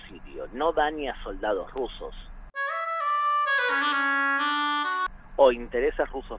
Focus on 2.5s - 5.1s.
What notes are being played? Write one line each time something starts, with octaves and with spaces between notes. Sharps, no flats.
C#5
E5
E5
D5
C#5
B4
C#4
D4
C#4
D4
F#4